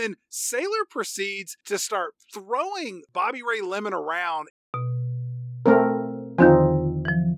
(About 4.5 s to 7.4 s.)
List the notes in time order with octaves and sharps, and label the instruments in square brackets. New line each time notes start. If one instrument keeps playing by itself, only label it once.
[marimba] B2
[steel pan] A3 C4 A#4
[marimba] E2 D3 D#3 [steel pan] F3 C4 D#4
[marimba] E3 F3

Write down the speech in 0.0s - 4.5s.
then Sailor proceeds to start throwing Bobby Ray Lemon around